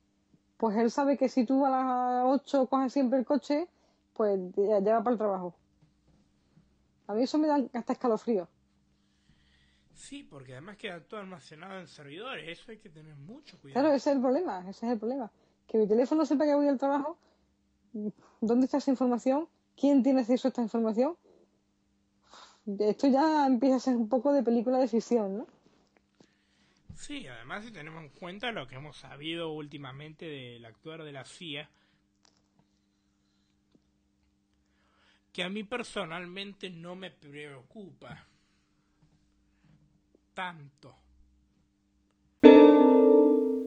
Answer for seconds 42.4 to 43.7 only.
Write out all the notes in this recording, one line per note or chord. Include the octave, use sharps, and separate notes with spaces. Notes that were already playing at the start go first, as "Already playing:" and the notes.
C4 D4 D#4 A4 A#4 D5